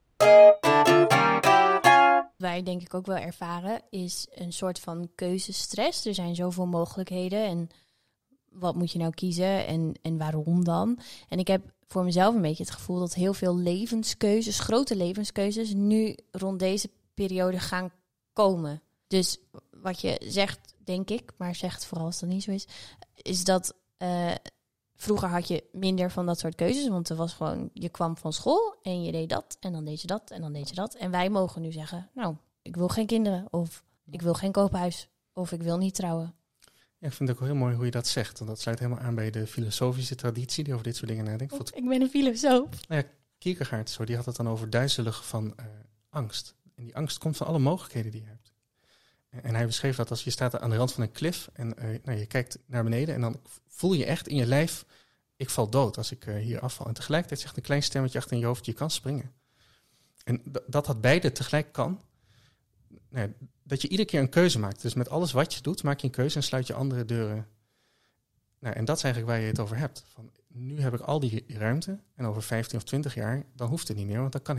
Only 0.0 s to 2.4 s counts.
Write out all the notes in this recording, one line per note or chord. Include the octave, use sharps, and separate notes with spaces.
A#3 G#4 D#5
D3 D4 E4
D3 F4 E5
D#3 G3 A#3 C#4
F#3 E4 G4
C#4 F4 F5 G#5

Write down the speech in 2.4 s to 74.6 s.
wij denk ik ook wel ervaren is een soort van keuzestress. Er zijn zoveel mogelijkheden en wat moet je nou kiezen en, en waarom dan? En ik heb voor mezelf een beetje het gevoel dat heel veel levenskeuzes, grote levenskeuzes, nu rond deze periode gaan komen. Dus wat je zegt, denk ik, maar zegt vooral als dat niet zo is, is dat eh, vroeger had je minder van dat soort keuzes, want er was gewoon, je kwam van school en je deed dat en dan deed je dat en dan deed je dat. En wij mogen nu zeggen, nou, ik wil geen kinderen of ik wil geen koophuis of ik wil niet trouwen. Ja, ik vind het ook heel mooi hoe je dat zegt. Want dat sluit helemaal aan bij de filosofische traditie die over dit soort dingen nadenkt. Bijvoorbeeld Ik ben een filosoof. Nou ja, Kierkegaard, zo, die had het dan over duizelig van eh, angst. En die angst komt van alle mogelijkheden die je hebt. En, hij beschreef dat als je staat aan de rand van een klif en eh, nou, je kijkt naar beneden en dan voel je echt in je lijf, ik val dood als ik eh, hier afval. En tegelijkertijd zegt een klein stemmetje achter in je hoofd, je kan springen. En dat dat beide tegelijk kan, nou dat je iedere keer een keuze maakt. Dus met alles wat je doet, maak je een keuze en sluit je andere deuren. Nou, en dat is eigenlijk waar je het over hebt. Van, nu heb ik al die ruimte en over 15 of 20 jaar, dan hoeft het niet meer, want dan kan